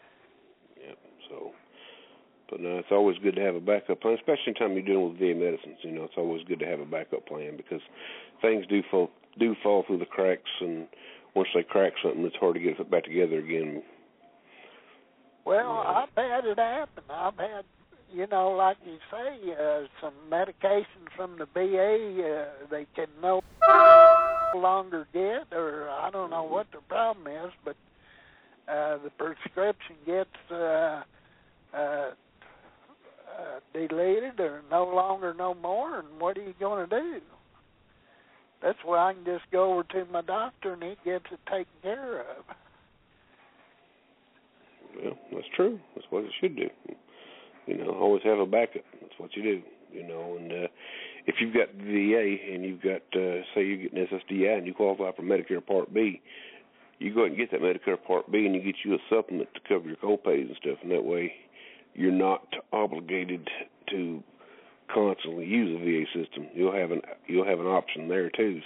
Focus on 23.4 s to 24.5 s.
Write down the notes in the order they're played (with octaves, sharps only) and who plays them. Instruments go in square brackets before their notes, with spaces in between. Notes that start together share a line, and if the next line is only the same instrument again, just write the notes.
[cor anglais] E5
G4
F4
E5